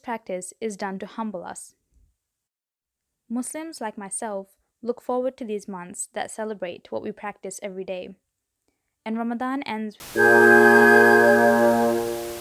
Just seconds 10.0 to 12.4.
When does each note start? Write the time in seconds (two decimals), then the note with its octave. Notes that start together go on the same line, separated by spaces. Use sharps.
10.16 A#2 G#4 G6 G#6